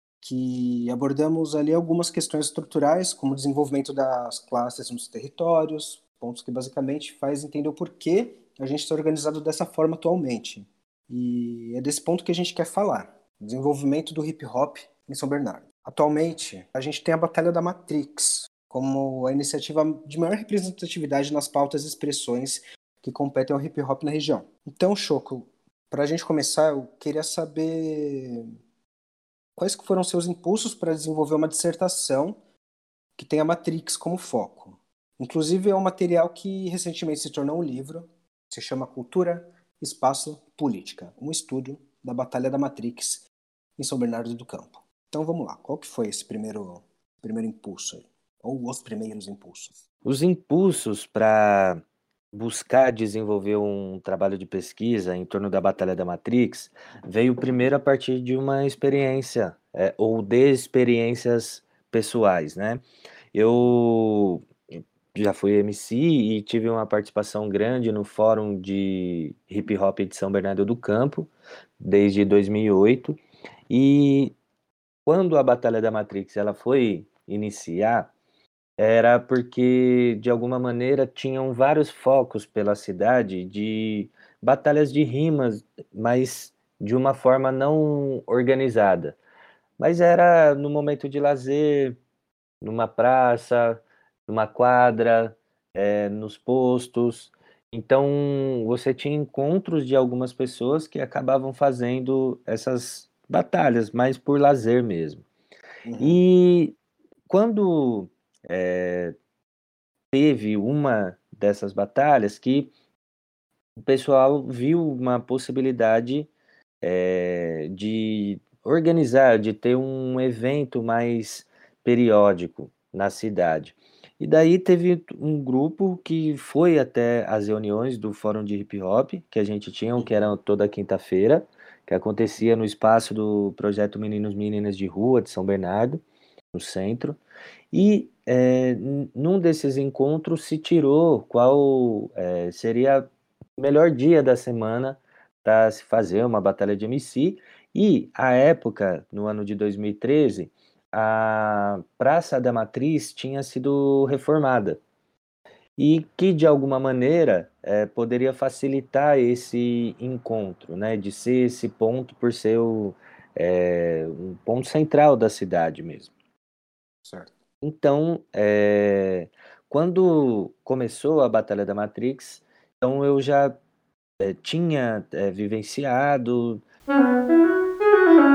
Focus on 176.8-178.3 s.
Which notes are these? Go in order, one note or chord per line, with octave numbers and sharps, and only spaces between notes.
C#4
B3
E4
F#4
G#4
F#4
E4
C#4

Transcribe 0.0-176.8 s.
que abordamos ali algumas questões estruturais, como o desenvolvimento das classes nos territórios, pontos que basicamente faz entender o porquê a gente está organizado dessa forma atualmente. E é desse ponto que a gente quer falar, desenvolvimento do hip hop em São Bernardo. Atualmente, a gente tem a Batalha da Matrix, como a iniciativa de maior representatividade nas pautas e expressões que competem ao hip hop na região. Então, Choco, para a gente começar, eu queria saber quais que foram seus impulsos para desenvolver uma dissertação que tem a Matrix como foco. Inclusive, é um material que recentemente se tornou um livro, se chama Cultura, Espaço Política, um estudo da Batalha da Matrix em São Bernardo do Campo. Então vamos lá, qual que foi esse primeiro, primeiro impulso aí? Ou os primeiros impulsos? Os impulsos para buscar desenvolver um trabalho de pesquisa em torno da Batalha da Matrix veio primeiro a partir de uma experiência, é, ou de experiências pessoais, né? Eu já fui MC e tive uma participação grande no Fórum de Hip Hop de São Bernardo do Campo, desde 2008, e quando a Batalha da Matrix ela foi iniciar, era porque de alguma maneira tinham vários focos pela cidade de batalhas de rimas, mas de uma forma não organizada. Mas era no momento de lazer, numa praça, numa quadra, é, nos postos. Então você tinha encontros de algumas pessoas que acabavam fazendo essas batalhas, mas por lazer mesmo. Uhum. E quando é, teve uma dessas batalhas que o pessoal viu uma possibilidade é, de organizar, de ter um evento mais periódico na cidade. E daí teve um grupo que foi até as reuniões do Fórum de Hip Hop, que a gente tinha, que era toda quinta-feira, que acontecia no espaço do projeto Meninos Meninas de Rua de São Bernardo, no centro. E é, num desses encontros se tirou qual é, seria o melhor dia da semana para se fazer uma batalha de MC. E a época, no ano de 2013, a Praça da Matriz tinha sido reformada e que de alguma maneira é, poderia facilitar esse encontro, né, de ser esse ponto por ser o, é, um ponto central da cidade mesmo. Certo. Então, é, quando começou a Batalha da Matrix, então eu já é, tinha é, vivenciado,